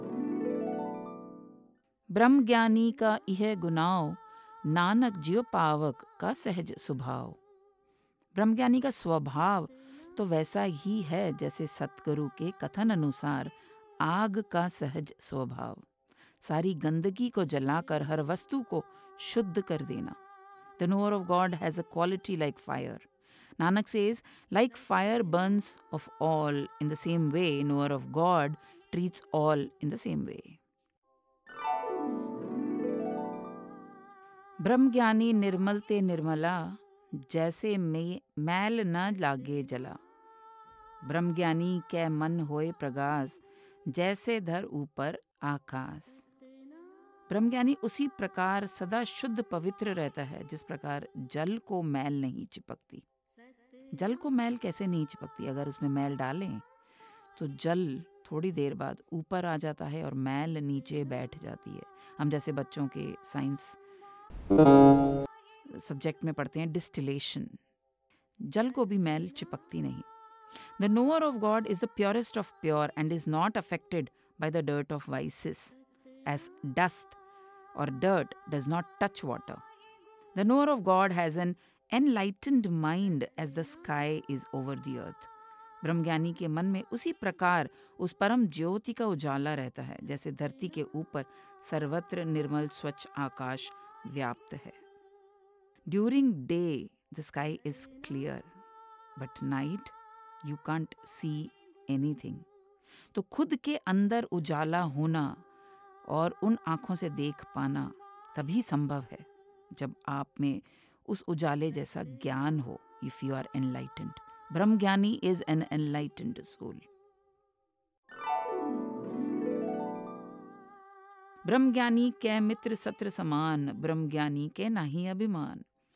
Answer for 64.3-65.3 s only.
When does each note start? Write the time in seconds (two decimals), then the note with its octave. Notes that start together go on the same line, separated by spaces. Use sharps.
64.50 G2
64.58 D#3
64.65 C#3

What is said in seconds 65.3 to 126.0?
सब्जेक्ट में पढ़ते हैं, डिस्टिलेशन। जल को भी मैल चिपकती नहीं। The knower of God is the purest of pure and is not affected by the dirt of vices, as dust. Or dirt does not touch water. The knower of God has an enlightened mind as the sky is over the earth. ब्रह्मज्ञानी के मन में उसी प्रकार उस परम ज्योति का उजाला रहता है, जैसे धरती के ऊपर सर्वत्र निर्मल स्वच्छ आकाश व्याप्त है during day the sky is clear but night you can't see anything तो खुद के अंदर उजाला होना और उन आँखों से देख पाना तभी संभव है, जब आप में उस उजाले जैसा ज्ञान हो इफ़ यू आर एनलाइटेंड ब्रह्म ज्ञानी इज़ एन एनलाइटेंड सोल ब्रह्म ज्ञानी कै मित्र सत्र समान ब्रह्म ज्ञानी के नाही अभिमान.